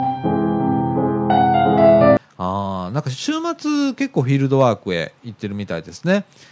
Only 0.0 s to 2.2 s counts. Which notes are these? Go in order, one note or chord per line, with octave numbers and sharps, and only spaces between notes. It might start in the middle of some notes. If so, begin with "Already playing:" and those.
Already playing: C3 G5
E3 G#3 C4
C3
E3 G#3 C4
C3 F#5
F5
E3 G#3 C4
E5
C3 D5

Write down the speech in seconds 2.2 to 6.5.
ああ、なんか週末結構フィールドワークへ行ってるみたいですね。